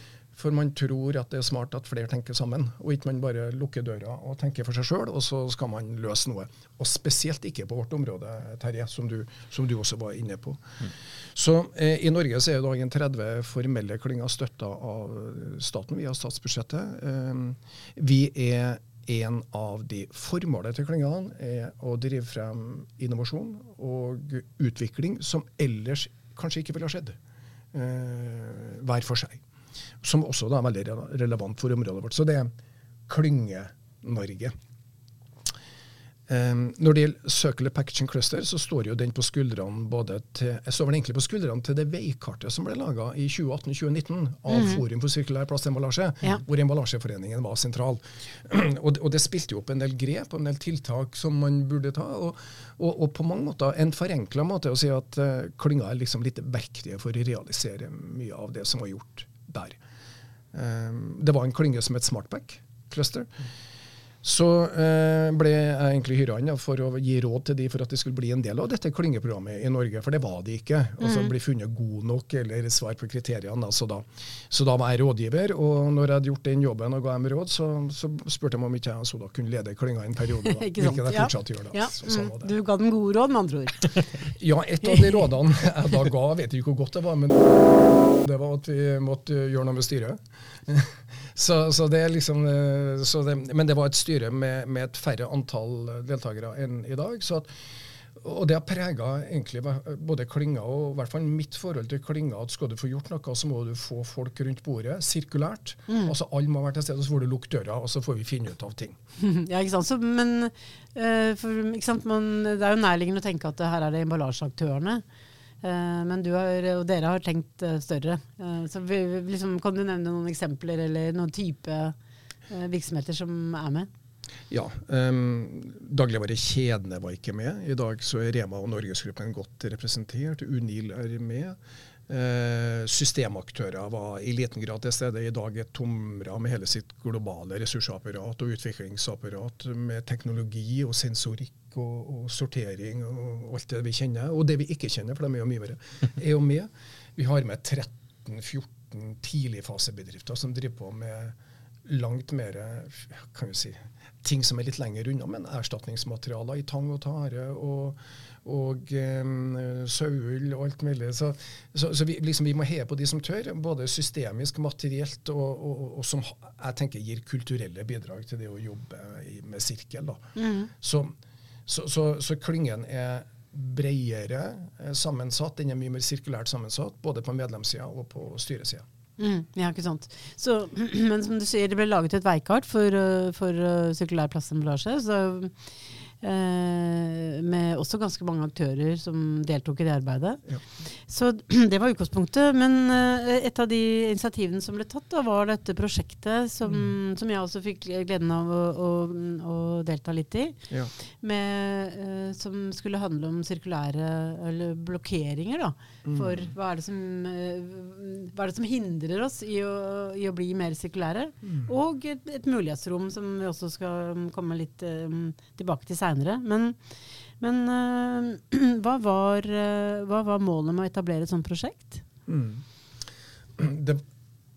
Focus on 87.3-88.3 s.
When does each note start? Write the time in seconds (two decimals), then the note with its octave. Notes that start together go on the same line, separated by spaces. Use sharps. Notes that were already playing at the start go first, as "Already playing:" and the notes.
Already playing: D2 C#3 G3 B3 E4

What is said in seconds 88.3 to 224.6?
det var at vi måtte gjøre noe med styret. Så, så det er liksom, eh, så det, men det var et styre med, med et færre antall deltakere enn i dag. Så at, og det har prega både klynga og i hvert fall mitt forhold til klynga at skal du få gjort noe, så må du få folk rundt bordet, sirkulært. Altså Alle må være til stede, så får du lukke døra, og så får vi finne ut av ting. Ja, ikke sant? Så, men eh, for, ikke sant? Man, det er jo nærliggende å tenke at her er det emballasjeaktørene. Eh, men du har, og dere har tenkt eh, større. Eh, så vi, liksom, kan du nevne noen eksempler eller noen type virksomheter som er med? Ja. Um, Dagligvarekjedene var ikke med. I dag så er Rema og Norgesgruppen godt representert. Unil er med. Uh, systemaktører var i liten grad til stede. I dag er Tomra med hele sitt globale ressursapparat og utviklingsapparat med teknologi og sensorikk og, og sortering og alt det vi kjenner. Og det vi ikke kjenner, for de er jo mye verre, er jo med. Vi har med 13-14 tidligfasebedrifter som driver på med langt mer kan vi si, ting som er litt lenger unna, men erstatningsmaterialer i tang og tare og, og um, saueull og alt mulig. Så, så, så vi, liksom, vi må heie på de som tør, både systemisk, materielt og, og, og, som jeg tenker gir kulturelle bidrag til det å jobbe i, med sirkel. Da. Så, så, så, så klyngen er bredere eh, sammensatt, den er mye mer sirkulært sammensatt, både på medlemssida og på styresida. Mm, ja, ikke sant. Så, men som du sier, det ble laget et veikart for, uh, for uh, sirkulær plastemballasje. Så, eh, med også ganske mange aktører som deltok i det arbeidet. Ja. Så det var utgangspunktet. Men eh, et av de initiativene som ble tatt, da, var dette prosjektet som, som jeg også fikk gleden av å, å, å delta litt i. Ja. Med, eh, som skulle handle om sirkulære eller blokkeringer. Da, for hva er, det som, eh, hva er det som hindrer oss i å, i å bli mer sirkulære? Og et, et mulighetsrom som vi også skal mm, komme litt eh, tilbake til seinere. Men, men uh, hva, var, uh, hva var målet med å etablere et sånt prosjekt? Mm. Det,